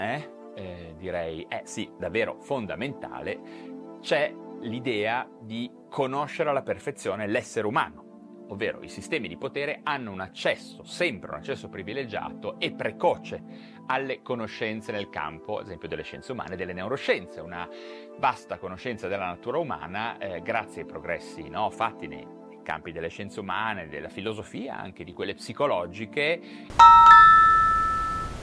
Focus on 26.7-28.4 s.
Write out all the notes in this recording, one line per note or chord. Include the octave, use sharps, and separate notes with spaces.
A#5 E6
E6 A6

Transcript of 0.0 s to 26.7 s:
eh, eh, direi, è eh, sì, davvero fondamentale, c'è l'idea di conoscere alla perfezione l'essere umano ovvero i sistemi di potere, hanno un accesso, sempre un accesso privilegiato e precoce alle conoscenze nel campo, ad esempio delle scienze umane e delle neuroscienze, una vasta conoscenza della natura umana eh, grazie ai progressi no, fatti nei campi delle scienze umane, della filosofia, anche di quelle psicologiche